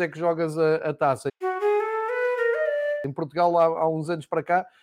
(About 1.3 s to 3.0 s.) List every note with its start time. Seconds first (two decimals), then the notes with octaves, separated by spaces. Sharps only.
1.41 F#4
1.60 G#4
1.80 A4
2.09 B4
2.37 A#4
2.54 D#5
2.66 D5